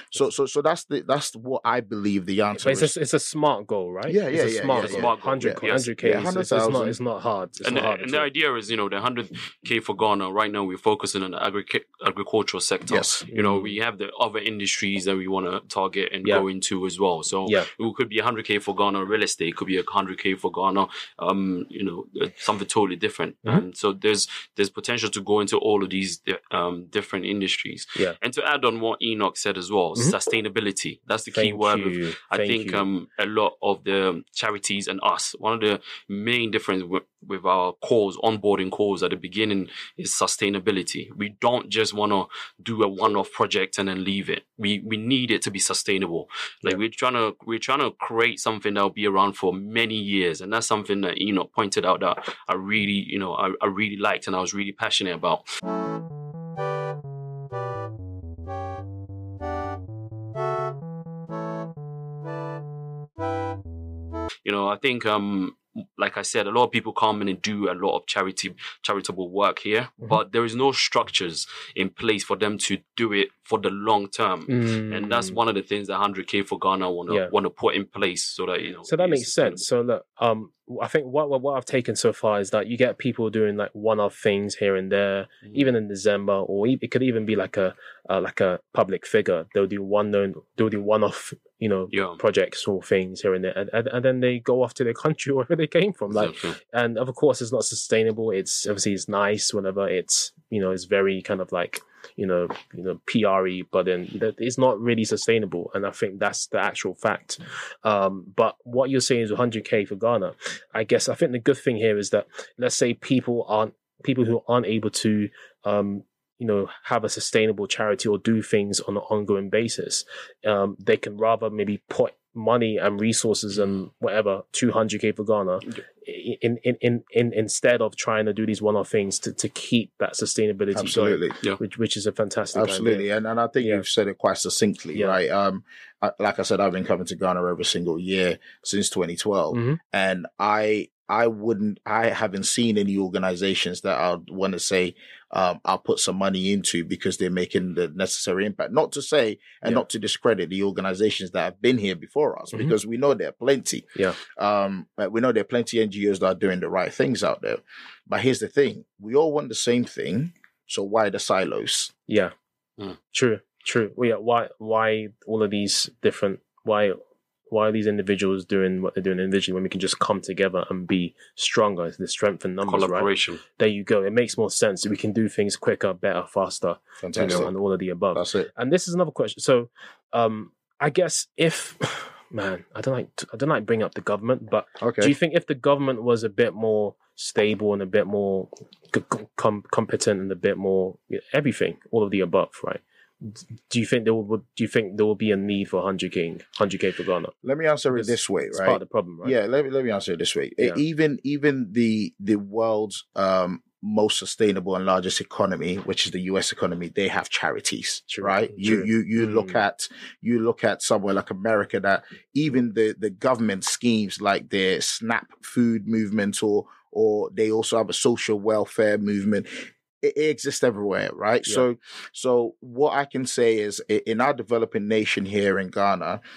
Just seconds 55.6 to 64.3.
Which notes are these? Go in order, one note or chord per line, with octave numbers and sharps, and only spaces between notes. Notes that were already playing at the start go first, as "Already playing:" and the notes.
F#3 A3 C#4 E4 A4
E3
D3
E3
D3 G4 B4 D5 G5
C#3
B2 G4 B4 D5
A2
F#2
E2
E2
F#2 G4 C#5 G5
G2
G2
E2 D4 G4 D5 F#5
F#2
A2
A2
C#3 F#4 A4 E5
C#3
E3
E3
E3 A3 E4 A4 C#5
D3
E4 B4 D5 A5
G2 E4 B4 E5 G5
E2
E4 A4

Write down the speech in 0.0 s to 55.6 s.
So, so, so that's the, that's what I believe the answer But it's is. a, it's a smart goal, right? Yeah, yeah, it's a yeah, smart yeah, goal. smart goal. 100, Yeah, yes. 100k. Yeah, is- it's, it's not. 100,000. It's not hard. It's and, not the, hard. and the idea is, you know, the 100k for Ghana. Right now, we're focusing on the agric- agricultural sector. Yes. You know, we have the other industries that we want to target and Yeah. go into as well. So Yeah. it could be 100k for Ghana real estate, could be 100k for Ghana, um, you know, uh, something totally different. Mhm. And so there's there's potential to go into all of these um, different industries. Yeah. And to add on what Enoch said as well, Mhm. sustainability. That's the key word with. I Thank think um, a lot of the charities and us, one of the main difference with, our calls, onboarding calls at the beginning is sustainability. We don't just want to do a one-off project and then leave it. We we need it to be sustainable. Like Yeah. we're trying to we're trying to create something that will be around for many years, and that's something that you know pointed out that I really you know I, I really liked and I was really passionate about.